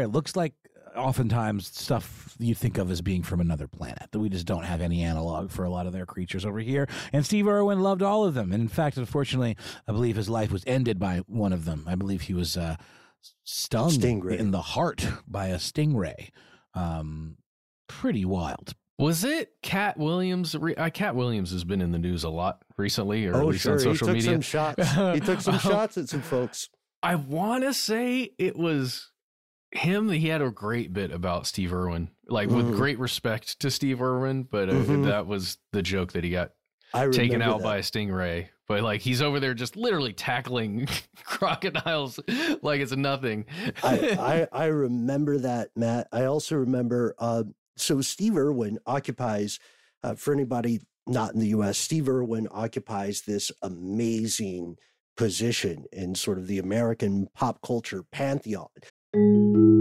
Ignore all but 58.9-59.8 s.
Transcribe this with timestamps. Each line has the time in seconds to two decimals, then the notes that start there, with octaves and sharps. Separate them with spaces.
59.14 A2 G#3 G#4
59.35 F4
59.54 A2 E4